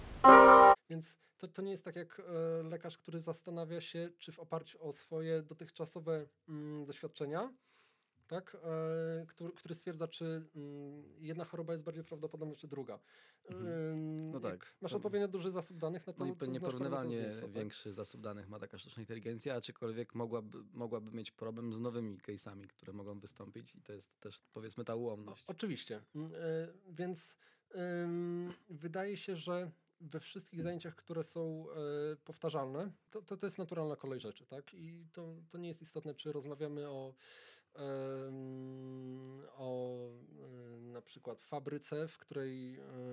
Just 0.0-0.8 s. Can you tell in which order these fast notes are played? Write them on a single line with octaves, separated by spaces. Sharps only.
C4 G3 A#4